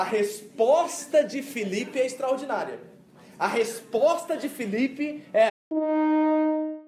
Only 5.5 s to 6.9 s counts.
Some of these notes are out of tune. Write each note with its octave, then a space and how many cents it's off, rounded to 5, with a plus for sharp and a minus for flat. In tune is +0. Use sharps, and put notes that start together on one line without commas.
D#4 -10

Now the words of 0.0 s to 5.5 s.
resposta de Felipe é extraordinária. A resposta de Felipe é